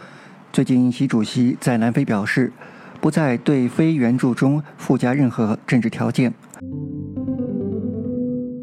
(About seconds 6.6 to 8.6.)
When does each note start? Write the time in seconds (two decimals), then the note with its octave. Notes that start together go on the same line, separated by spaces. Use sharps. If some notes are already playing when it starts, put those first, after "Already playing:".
Already playing: F#2 C4
6.72 D3
6.94 G1
7.16 A1 C4
7.28 C4
7.38 D3 B3
7.49 G3
7.60 G2 G3
7.72 A3
7.83 A1 B3
7.93 A3
8.04 D2 B3
8.26 D2